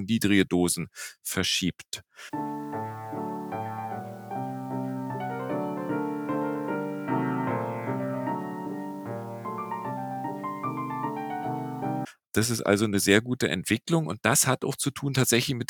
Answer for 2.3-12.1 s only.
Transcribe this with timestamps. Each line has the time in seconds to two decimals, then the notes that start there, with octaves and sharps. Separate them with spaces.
2.33 D3 A3 A5
2.72 A2 A3 A5
3.12 D3 F#3 A3
3.52 A2 A3 G5
3.66 A5
3.78 G5
3.91 A#2 G3 F#5
4.31 C3 G3 G5
4.71 C3 G3
5.10 C3 A5
5.14 G3
5.20 F#5
5.30 A#4
5.39 C5
5.50 D3 F#3 A3 D5
5.77 C5
5.89 D3 A3 A#4
6.29 D3 A3 C5
6.42 A#4
6.55 C5
6.68 D3 G3 A#4
7.08 C3 D#3 F#3 A3
7.47 A#2 A3 C5
7.87 C3 G3
8.00 D5
8.13 D#5
8.26 D3 F#3 A3 A#5
8.66 D3 G3
9.05 A#2 G3
9.45 A#2 F#3 A3 C6
9.58 D6
9.71 A#5
9.84 C3 G3 A5
9.97 G5
10.11 G5
10.24 D3 G3 A#5
10.44 C6
10.63 C3 D#3 A3 D6
10.77 C6
10.90 A5
11.03 D3 A3 A#5
11.16 G5
11.30 F#5
11.43 C3 D#3 A3 F#5
11.82 C3 D#3 G3 G5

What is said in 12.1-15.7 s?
Das ist also eine sehr gute Entwicklung und das hat auch zu tun tatsächlich mit